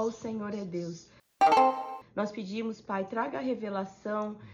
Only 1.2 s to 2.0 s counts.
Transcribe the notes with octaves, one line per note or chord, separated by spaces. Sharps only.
G4
D#3
A4
C4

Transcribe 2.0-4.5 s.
Nós pedimos, Pai, traga a revelação,